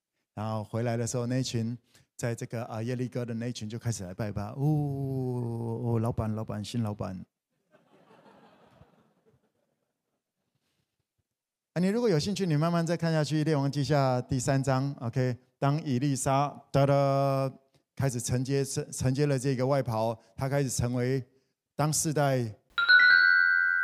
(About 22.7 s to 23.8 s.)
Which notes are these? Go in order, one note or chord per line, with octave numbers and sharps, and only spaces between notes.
F6
F#6
B6
G6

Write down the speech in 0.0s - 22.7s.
然后回来的时候，那群在这个啊耶利哥的那群就开始来拜拜。哦哦，老板，老板，新老板。你如果有兴趣，你慢慢再看下去，《列王记下》第三章，OK。当以利沙开始承接承承接了这个外袍，他开始成为当世代